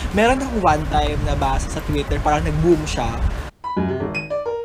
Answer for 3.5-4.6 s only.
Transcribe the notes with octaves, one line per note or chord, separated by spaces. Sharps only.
B5
F#2
C3
G#1
D#7
D5
A#4